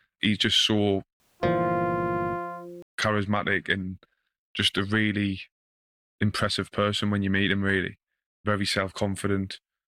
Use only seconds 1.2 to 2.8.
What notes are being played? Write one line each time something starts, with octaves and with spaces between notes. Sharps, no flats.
G1 A#2 E3 F3 F4